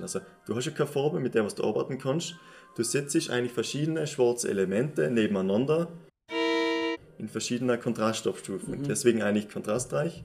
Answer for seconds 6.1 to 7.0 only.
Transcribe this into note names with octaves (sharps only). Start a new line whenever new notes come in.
E4 A#4